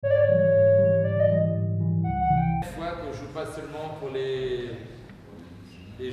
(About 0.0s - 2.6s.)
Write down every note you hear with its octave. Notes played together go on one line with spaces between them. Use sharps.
G#2 C#5
D5
C#5
E3 G3
G#2
E3 G3
G#2 D5
D#5
E3 G3
G#2
E3 G3
C#2 F#5
F#5
C3 E3
G5